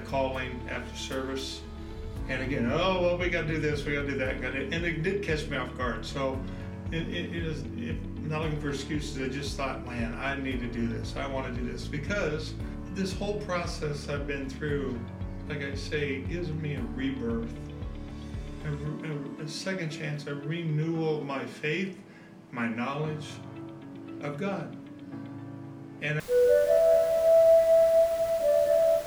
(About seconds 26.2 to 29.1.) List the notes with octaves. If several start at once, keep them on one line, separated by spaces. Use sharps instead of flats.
B4
D5
E5
D5
E5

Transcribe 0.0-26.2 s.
calling after service and again, oh well, we got to do this, we got to do that, and it did catch me off guard. So it, it, it is it, not looking for excuses. I just thought, man, I need to do this. I want to do this because this whole process I've been through, like I say, gives me a rebirth, a, a, a second chance, a renewal of my faith, my knowledge of God. And